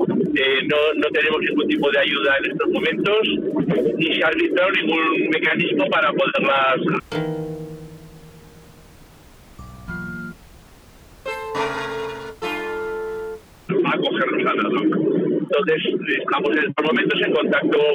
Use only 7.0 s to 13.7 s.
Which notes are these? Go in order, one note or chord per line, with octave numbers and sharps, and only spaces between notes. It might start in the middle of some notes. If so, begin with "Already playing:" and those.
D#3 E3 A#3
B1 G#2 D6
E3 F#3 A#3 F4 F6
A4 C5
C3 A3 A#4
G2 F4 A4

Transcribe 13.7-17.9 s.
acogernos a nada. Entonces, estamos en estos momentos en contacto